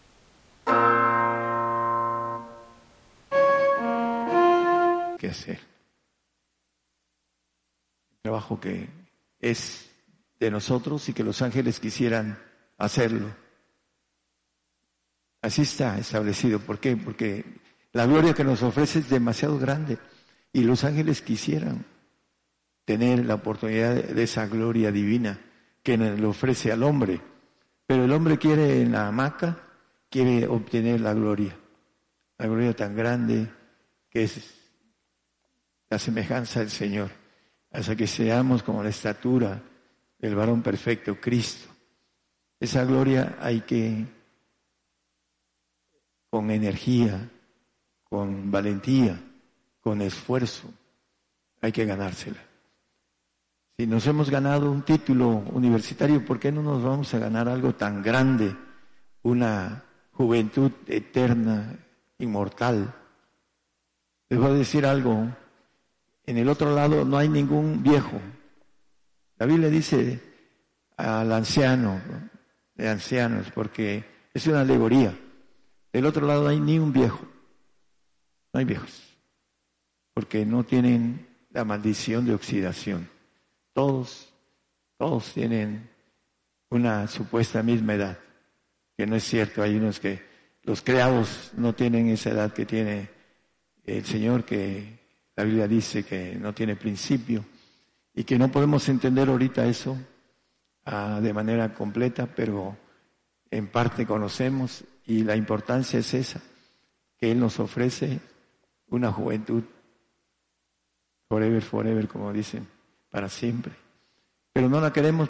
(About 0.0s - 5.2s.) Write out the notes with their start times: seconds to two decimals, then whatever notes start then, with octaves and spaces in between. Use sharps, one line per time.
0.67 A#2 C4 A#4
3.33 C#5
3.78 A#3
4.30 F4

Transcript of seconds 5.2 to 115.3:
que hacer. El trabajo que es de nosotros y que los ángeles quisieran hacerlo. Así está establecido. ¿Por qué? Porque la gloria que nos ofrece es demasiado grande y los ángeles quisieran tener la oportunidad de esa gloria divina que le ofrece al hombre. Pero el hombre quiere en la hamaca, quiere obtener la gloria, la gloria tan grande que es la semejanza del Señor, hasta que seamos como la estatura del varón perfecto, Cristo. Esa gloria hay que con energía, con valentía, con esfuerzo. Hay que ganársela. Si nos hemos ganado un título universitario, ¿por qué no nos vamos a ganar algo tan grande? Una juventud eterna, inmortal. Les voy a decir algo. En el otro lado no hay ningún viejo. La Biblia dice al anciano, de ancianos, porque es una alegoría. Del otro lado no hay ni un viejo. No hay viejos. Porque no tienen la maldición de oxidación. Todos, todos tienen una supuesta misma edad. Que no es cierto. Hay unos que los creados no tienen esa edad que tiene el Señor, que la Biblia dice que no tiene principio. Y que no podemos entender ahorita eso ah, de manera completa, pero en parte conocemos y la importancia es esa, que Él nos ofrece una juventud forever, forever, como dicen, para siempre. Pero no la queremos